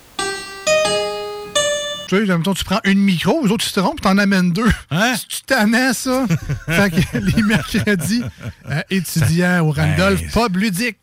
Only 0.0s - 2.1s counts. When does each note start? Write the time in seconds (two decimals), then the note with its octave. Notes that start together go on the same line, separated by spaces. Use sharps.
0.19 G4
0.67 D#5
0.85 G#4
1.56 D5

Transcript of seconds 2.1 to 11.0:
Tu sais, en même temps, tu prends une micro, les autres, tu te trompes, t'en amènes deux. Hein? Tu t'en ça. fait que les mercredis, euh, étudiants au Randolph, Ben, pub ludique.